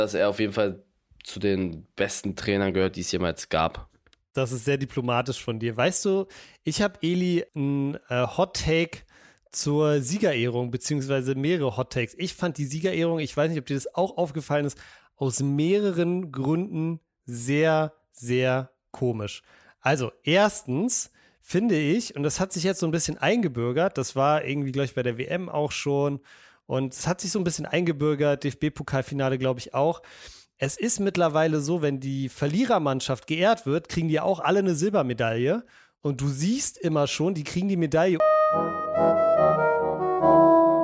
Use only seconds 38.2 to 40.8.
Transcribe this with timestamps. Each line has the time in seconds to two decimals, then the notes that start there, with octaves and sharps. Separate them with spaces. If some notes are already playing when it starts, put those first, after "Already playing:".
Already playing: D#5
38.52 F#2 E3 G#3
38.94 F#2 E3 G#3 E5
39.15 E5
39.36 D#2 D#3 F#3 D#5
39.57 A#4
39.79 D#2 D#3 F#3
39.99 F#4
40.21 D#2 D#3 F#3 E4
40.65 D#3 F#3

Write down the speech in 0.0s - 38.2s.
dass er auf jeden Fall zu den besten Trainern gehört, die es jemals gab. Das ist sehr diplomatisch von dir. Weißt du, ich habe Eli ein äh, Hot Take zur Siegerehrung, beziehungsweise mehrere Hot Takes. Ich fand die Siegerehrung, ich weiß nicht, ob dir das auch aufgefallen ist, aus mehreren Gründen sehr, sehr komisch. Also, erstens finde ich, und das hat sich jetzt so ein bisschen eingebürgert, das war irgendwie, glaube ich, bei der WM auch schon, und es hat sich so ein bisschen eingebürgert, DFB-Pokalfinale, glaube ich, auch. Es ist mittlerweile so, wenn die Verlierermannschaft geehrt wird, kriegen die auch alle eine Silbermedaille. Und du siehst immer schon, die kriegen die Medaille